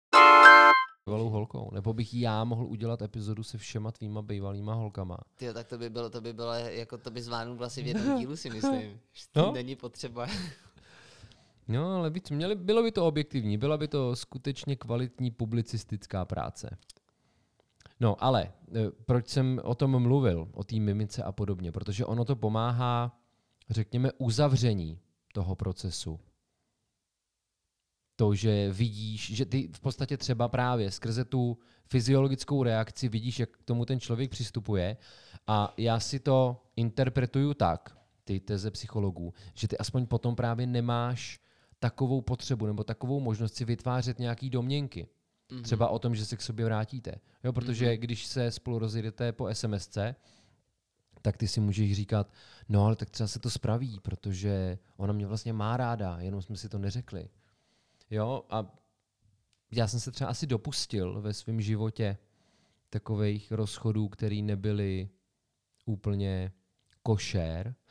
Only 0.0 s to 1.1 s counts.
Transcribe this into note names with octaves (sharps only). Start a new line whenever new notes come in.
D4 F4 F#4 G#4 A4 C6 E6
E6 G6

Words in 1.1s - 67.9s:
bývalou holkou. Nebo bych já mohl udělat epizodu se všema tvýma bývalýma holkama. Tyjo, tak to by bylo, to by bylo, jako to by zvládnul asi v jednom dílu, si myslím. No. není potřeba. No, ale víc, měli, bylo by to objektivní, byla by to skutečně kvalitní publicistická práce. No, ale e, proč jsem o tom mluvil, o té mimice a podobně? Protože ono to pomáhá, řekněme, uzavření toho procesu. To, že vidíš, že ty v podstatě třeba právě skrze tu fyziologickou reakci vidíš, jak k tomu ten člověk přistupuje a já si to interpretuju tak, ty teze psychologů, že ty aspoň potom právě nemáš takovou potřebu nebo takovou možnost si vytvářet nějaký domněnky. Mm-hmm. Třeba o tom, že se k sobě vrátíte. Jo, protože mm-hmm. když se spolu rozjedete po SMSC, tak ty si můžeš říkat, no ale tak třeba se to spraví, protože ona mě vlastně má ráda, jenom jsme si to neřekli. Jo, a já jsem se třeba asi dopustil ve svém životě takových rozchodů, které nebyly úplně košer.